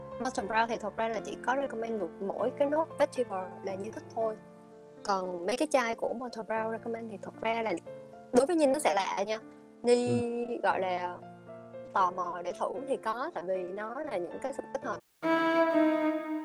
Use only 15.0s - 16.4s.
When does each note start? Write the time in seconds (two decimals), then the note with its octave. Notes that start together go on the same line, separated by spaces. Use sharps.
15.24 E4
15.71 D#4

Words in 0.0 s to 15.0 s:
Boston Brown thì thật ra là chỉ có recommend được mỗi cái nốt vetiver là Nhi thích thôi. Còn mấy cái chai của Boston Brown recommend thì thật ra là đối với Nhi nó sẽ lạ nha. Nhi gọi là tò mò để thử thì có tại vì nó là những cái sự kết hợp